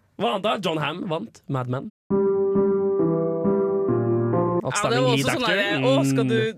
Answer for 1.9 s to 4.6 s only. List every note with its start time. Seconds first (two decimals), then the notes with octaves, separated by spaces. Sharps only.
2.10 G3
2.55 G3
2.99 E3
3.44 G3
3.88 A#2
4.33 F3